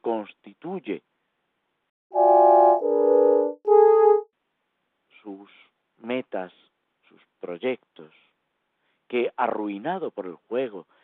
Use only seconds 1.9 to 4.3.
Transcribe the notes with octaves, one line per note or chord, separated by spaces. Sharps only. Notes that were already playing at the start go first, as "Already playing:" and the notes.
F4 F#4 D5 E5 G5 G#5
D4 G#4 A#4 B4
G#4 A4